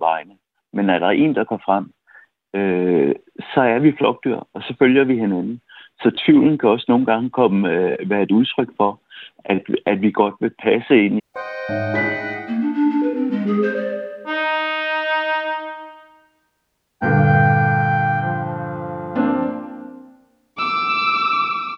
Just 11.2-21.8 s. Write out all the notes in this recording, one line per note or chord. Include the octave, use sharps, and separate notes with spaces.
C5 D#5 F#5 G5
G#2 D#4 C#5 E5
E4 G#4 F#6 B6
A#3
D4
D4
D4
B4
C4
G#3
G#4
C5
D5
D#4
G2 A#2 D3 G5 G6
F3
A#3 C4 D4
D6 E6